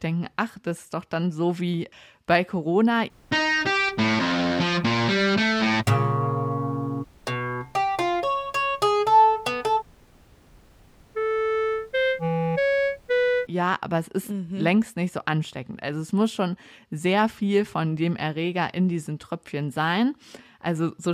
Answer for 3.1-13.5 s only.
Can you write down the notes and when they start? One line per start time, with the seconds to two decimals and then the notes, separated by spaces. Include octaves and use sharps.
3.33 D#4
3.66 G4
3.99 A2
4.20 F2
4.60 F3
4.84 A#2
5.08 G3
5.37 A3
5.60 A2
5.87 A#2 C#3
7.27 B2
7.75 G4
7.99 F4
8.23 C#5
8.54 C#5
8.82 G#4
9.07 A4
9.46 B3
9.65 A4
11.16 A4
11.94 C5
12.21 E3
12.57 C#5
13.10 B4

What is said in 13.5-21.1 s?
Ja, aber es ist mhm. längst nicht so ansteckend. Also es muss schon sehr viel von dem Erreger in diesen Tröpfchen sein. Also so